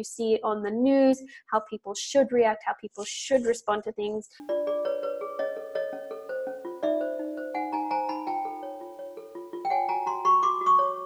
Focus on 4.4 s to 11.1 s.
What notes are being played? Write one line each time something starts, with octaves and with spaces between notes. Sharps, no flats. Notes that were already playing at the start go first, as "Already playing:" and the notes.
Already playing: D4
F4 D5
G#4 D5
B4 C#5
B4 C#5
G#4
C#4 C#5 D#5
A4
A4 C#5 D#5
C#4
A4
C5
C#4
F4
D#4 D5 E5
C5
D#4
C5
D#4 F#5 G#5
D#4 G#5 A#5
C5 G#5 A#5
D#4 A5 B5
F4 G5 A5
A4
C#5
F4
C#5
A4
F4
F4
G5
C#5 F#5 G#5
F#4 G#5 A#5
F#4 A#5 C6
F#4 B5 C#6
F#4 C6 D6
F#4
C#6 D#6
C#5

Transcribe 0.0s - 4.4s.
see on the news, how people should react, how people should respond to things,